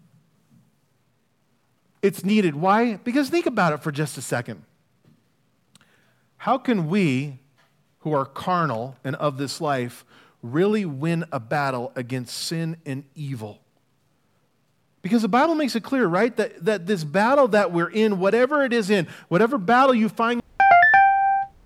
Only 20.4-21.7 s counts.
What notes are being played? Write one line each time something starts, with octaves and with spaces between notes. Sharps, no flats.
G5
F5
A6
G5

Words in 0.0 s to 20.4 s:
It's needed. Why? Because think about it for just a second. How can we, who are carnal and of this life, really win a battle against sin and evil? Because the Bible makes it clear, right? That, that this battle that we're in, whatever it is in, whatever battle you find